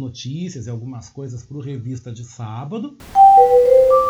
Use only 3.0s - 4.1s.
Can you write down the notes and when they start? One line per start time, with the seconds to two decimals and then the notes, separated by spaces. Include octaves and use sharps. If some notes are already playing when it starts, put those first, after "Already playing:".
3.15 G5
3.37 B4
3.65 C5
3.90 D6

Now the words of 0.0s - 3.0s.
notícias e algumas coisas para o Revista de sábado.